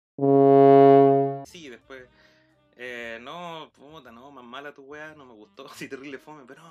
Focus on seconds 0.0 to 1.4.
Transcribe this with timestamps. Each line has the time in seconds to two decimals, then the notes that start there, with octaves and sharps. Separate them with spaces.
0.20 C#3